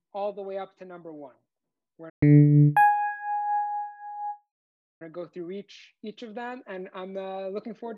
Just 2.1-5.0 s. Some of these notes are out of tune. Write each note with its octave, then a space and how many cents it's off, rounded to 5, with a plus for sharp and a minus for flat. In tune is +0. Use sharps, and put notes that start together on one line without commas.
D3 +0
G#5 -5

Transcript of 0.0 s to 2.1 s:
all the way up to number one. We're